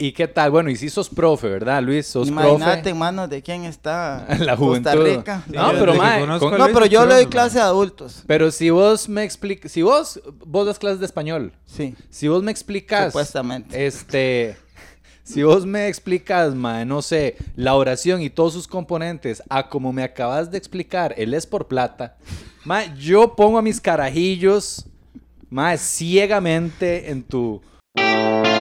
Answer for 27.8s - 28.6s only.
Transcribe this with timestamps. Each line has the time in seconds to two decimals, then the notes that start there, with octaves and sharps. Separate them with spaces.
27.98 A2 G4
28.44 F4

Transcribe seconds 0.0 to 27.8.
¿Y qué tal? Bueno, y si sos profe, ¿verdad, Luis? Sos Imagínate profe. en manos de quién está La Costa juventud. Rica. Sí, No, pero, mae, con- No, pero yo le doy clase a adultos. Pero si vos me explicas, si vos, vos das clases de español, Sí, si vos me explicas, supuestamente. este, si vos me explicas, mae, no sé, la oración y todos sus componentes, a como me acabas de explicar, él es por plata, mae, yo pongo a mis carajillos, mae, ciegamente en tu,